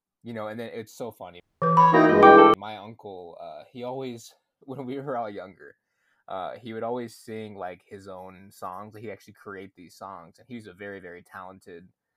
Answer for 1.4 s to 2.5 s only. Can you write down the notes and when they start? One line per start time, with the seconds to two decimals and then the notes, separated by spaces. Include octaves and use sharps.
1.62 E3 B4
1.77 C#5 B5
1.94 A#3 D#4 E4 F#4 G5
2.09 G2 G#3 F4 D#5
2.23 E4 G5 D6
2.38 A4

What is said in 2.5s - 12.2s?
My uncle uh he always when we were all younger uh, he would always sing like his own songs. He'd actually create these songs, and he was a very, very talented